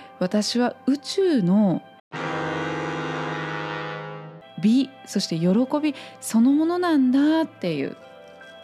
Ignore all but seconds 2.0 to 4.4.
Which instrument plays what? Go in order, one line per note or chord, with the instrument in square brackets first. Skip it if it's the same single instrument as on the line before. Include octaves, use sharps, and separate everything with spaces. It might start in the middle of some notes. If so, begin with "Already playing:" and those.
[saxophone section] F2 [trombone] G#2 [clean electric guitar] D#3 E3 C4 [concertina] G4 B4 A#5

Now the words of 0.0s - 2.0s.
私は宇宙の